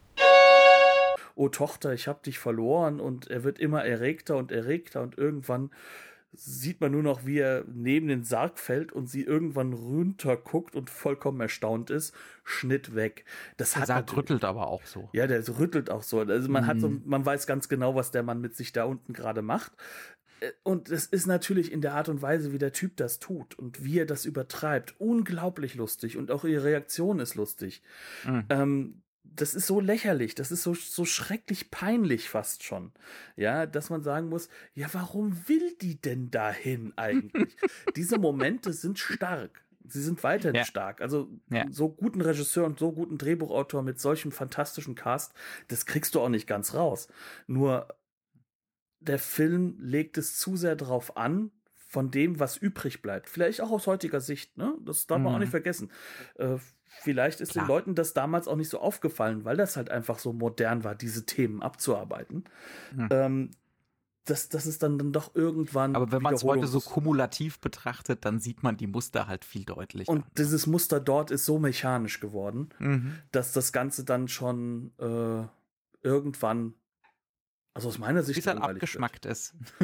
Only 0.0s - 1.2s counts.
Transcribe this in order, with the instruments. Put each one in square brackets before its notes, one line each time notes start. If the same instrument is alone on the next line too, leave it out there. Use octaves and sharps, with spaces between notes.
[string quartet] C#5 F#5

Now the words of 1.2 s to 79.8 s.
oh Tochter, ich hab dich verloren und er wird immer erregter und erregter und irgendwann sieht man nur noch, wie er neben den Sarg fällt und sie irgendwann runter guckt und vollkommen erstaunt ist. Schnitt weg. Das der hat Sarg rüttelt aber auch so. Ja, der rüttelt auch so. Also man mm. hat so, mhm. man weiß ganz genau, was der Mann mit sich da unten gerade macht. Und es ist natürlich in der Art und Weise, wie der Typ das tut und wie er das übertreibt, unglaublich lustig und auch ihre Reaktion ist lustig. Mhm. Ähm, das ist so lächerlich, das ist so, so schrecklich peinlich fast schon. Ja, dass man sagen muss, ja, warum will die denn dahin eigentlich? Diese Momente sind stark. Sie sind weiterhin ja. stark. Also ja. so guten Regisseur und so guten Drehbuchautor mit solchem fantastischen Cast, das kriegst du auch nicht ganz raus. Nur der Film legt es zu sehr drauf an, von dem, was übrig bleibt. Vielleicht auch aus heutiger Sicht, ne? Das darf man mhm. auch nicht vergessen. Äh, Vielleicht ist Klar. den Leuten das damals auch nicht so aufgefallen, weil das halt einfach so modern war, diese Themen abzuarbeiten. Hm. Ähm, das, das ist dann, dann doch irgendwann. Aber wenn man es heute so kumulativ betrachtet, dann sieht man die Muster halt viel deutlicher. Und dieses Muster dort ist so mechanisch geworden, mhm. dass das Ganze dann schon äh, irgendwann, also aus meiner Sicht, Bis dann abgeschmackt wird. ist.